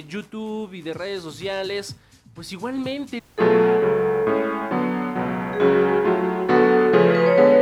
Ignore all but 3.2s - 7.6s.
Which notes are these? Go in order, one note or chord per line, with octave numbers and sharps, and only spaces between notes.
B2 F#3 A3 F4 G#4 A4
C#2 C#3 F#3
A2 G#3 C#4
D3 F#3 B3
C#2 B2 F#3
G#4
C#2 C#3 F#3 C#4 F#4
A2 F#3 A3 F4
D2 D3 F#3 B3 F#4 A4
C#3 F3 A3 C#4 G#4 B4
B4
B4
C#5
D3 G#3 B3 B4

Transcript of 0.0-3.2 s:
YouTube y de redes sociales pues igualmente